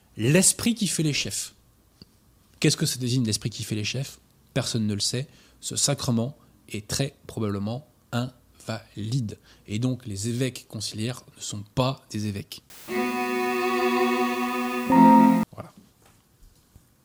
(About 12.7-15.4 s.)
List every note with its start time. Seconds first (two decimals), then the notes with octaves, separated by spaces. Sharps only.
12.89 B3 F#4
14.90 F3 A3 C4 A#5